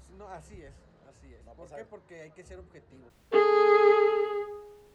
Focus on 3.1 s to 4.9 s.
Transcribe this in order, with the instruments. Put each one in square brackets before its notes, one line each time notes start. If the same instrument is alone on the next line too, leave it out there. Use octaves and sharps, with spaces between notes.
[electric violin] G#4 [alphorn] A4